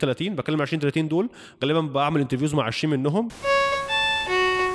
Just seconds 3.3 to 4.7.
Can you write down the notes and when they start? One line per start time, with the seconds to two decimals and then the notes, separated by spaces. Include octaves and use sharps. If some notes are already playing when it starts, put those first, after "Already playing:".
3.44 C#5
3.89 A5
4.28 F#4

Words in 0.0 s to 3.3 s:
30 بكلم 20 30 دول غالبا بعمل interviews مع 20 منهم.